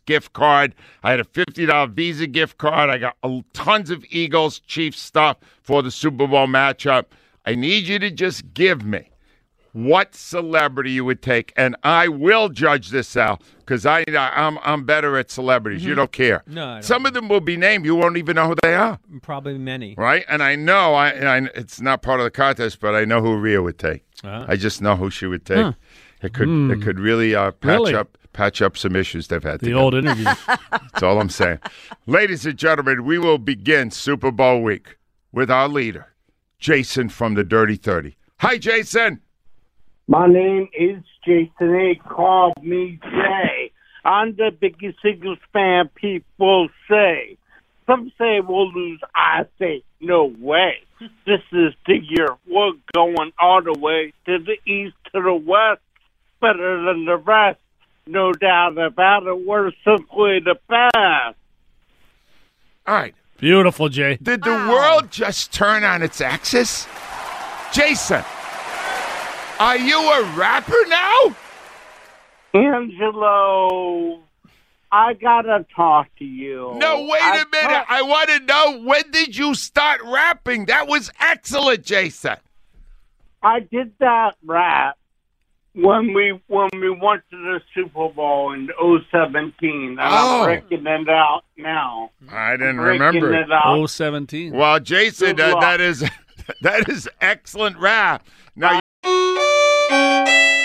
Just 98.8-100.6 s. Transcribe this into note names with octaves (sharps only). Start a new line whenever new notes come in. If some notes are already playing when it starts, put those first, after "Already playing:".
F#4
D5
C#4 G5
E5